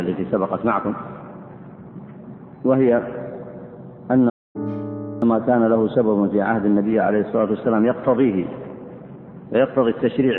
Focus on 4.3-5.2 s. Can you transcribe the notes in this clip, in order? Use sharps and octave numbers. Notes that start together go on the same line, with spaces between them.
A2 G#3 D4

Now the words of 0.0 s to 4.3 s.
التي سبقت معكم وهي أن